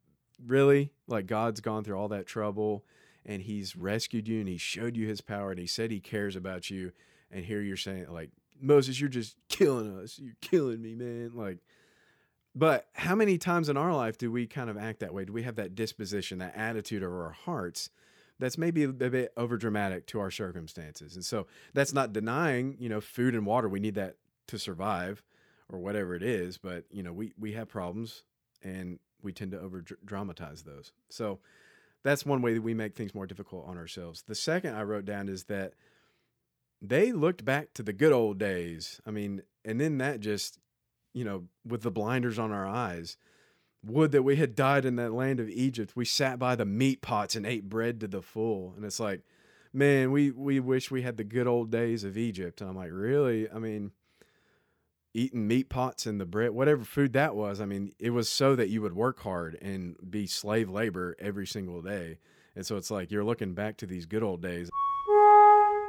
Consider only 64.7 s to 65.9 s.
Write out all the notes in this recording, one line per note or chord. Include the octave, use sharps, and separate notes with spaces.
C#6
G#4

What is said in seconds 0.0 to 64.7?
really, like God's gone through all that trouble, and He's rescued you, and He showed you His power, and He said He cares about you, and here you're saying like Moses, you're just killing us. You're killing me, man. Like, but how many times in our life do we kind of act that way? Do we have that disposition, that attitude of our hearts? That's maybe a bit over dramatic to our circumstances. And so that's not denying, you know, food and water. We need that to survive or whatever it is. But, you know, we, we have problems and we tend to over dramatize those. So that's one way that we make things more difficult on ourselves. The second I wrote down is that they looked back to the good old days. I mean, and then that just, you know, with the blinders on our eyes, would that we had died in that land of Egypt. We sat by the meat pots and ate bread to the full. And it's like, man, we, we wish we had the good old days of Egypt. And I'm like, really? I mean, eating meat pots and the bread, whatever food that was, I mean, it was so that you would work hard and be slave labor every single day. And so it's like you're looking back to these good old days.